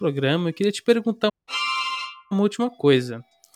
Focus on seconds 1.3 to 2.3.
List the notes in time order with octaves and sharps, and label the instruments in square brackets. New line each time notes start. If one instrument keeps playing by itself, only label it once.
[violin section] C6 D6 E6 F6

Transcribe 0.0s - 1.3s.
programa, eu queria te perguntar